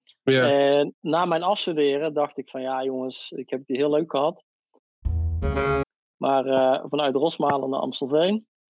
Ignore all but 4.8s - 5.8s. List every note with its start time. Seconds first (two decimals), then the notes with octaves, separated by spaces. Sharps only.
5.05 E2
5.42 D2 C#3
5.55 C#3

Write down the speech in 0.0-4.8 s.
Ja. En na mijn afstuderen dacht ik van ja jongens, ik heb het hier heel leuk gehad.